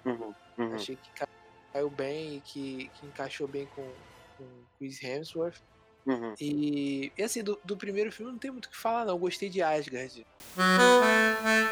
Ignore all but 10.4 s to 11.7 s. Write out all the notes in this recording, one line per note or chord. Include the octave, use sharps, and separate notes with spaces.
F#3
B3
A3
A3